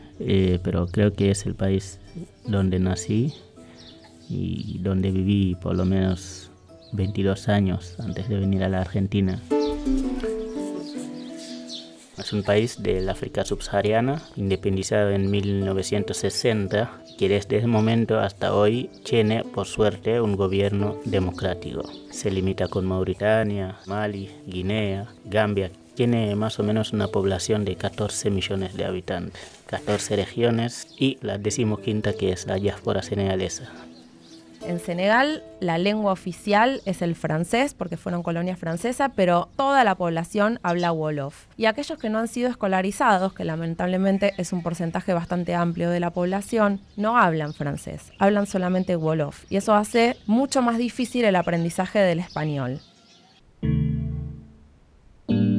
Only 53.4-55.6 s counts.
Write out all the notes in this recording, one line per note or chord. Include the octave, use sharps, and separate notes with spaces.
D2 C3 D#3 A3
A2 G3 A#3 D4